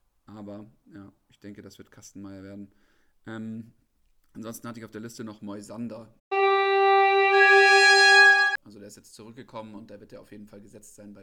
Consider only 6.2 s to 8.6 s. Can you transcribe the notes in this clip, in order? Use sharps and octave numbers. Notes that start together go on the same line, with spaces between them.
G4
G#5